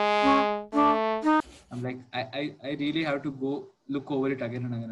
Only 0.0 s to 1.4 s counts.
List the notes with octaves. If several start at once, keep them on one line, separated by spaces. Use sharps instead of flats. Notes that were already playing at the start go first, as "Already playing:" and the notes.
Already playing: G#3
C#4
A3 D4
D#4